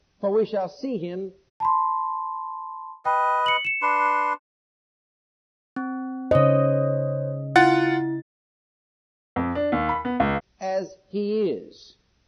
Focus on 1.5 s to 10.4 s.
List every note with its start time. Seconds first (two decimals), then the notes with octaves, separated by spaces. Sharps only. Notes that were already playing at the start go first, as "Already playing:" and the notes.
1.60 A5 B5 C6
3.05 B4 D#5 G5
3.46 C#7 F#7
3.65 C#7 E7
3.82 D4 B4 C6
5.76 C4
6.31 C#3 C5 C#5 D#5
7.56 E4 F4 F#5 A6
9.36 F2
9.55 D4
9.72 D#2
9.89 B5
10.05 B3
10.20 C#2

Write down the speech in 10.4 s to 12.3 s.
as He is.